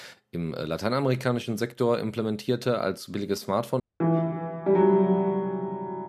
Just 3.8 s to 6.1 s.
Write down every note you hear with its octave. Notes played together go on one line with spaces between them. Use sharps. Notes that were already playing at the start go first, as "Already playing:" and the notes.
E3
G3
F#3